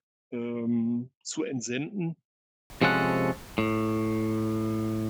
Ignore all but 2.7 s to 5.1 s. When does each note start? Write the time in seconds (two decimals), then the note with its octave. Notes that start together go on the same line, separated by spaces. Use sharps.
2.82 C3 F3 G#3 C#4 A4 F#5
3.58 A2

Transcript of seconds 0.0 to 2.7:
ähm, zu entsenden.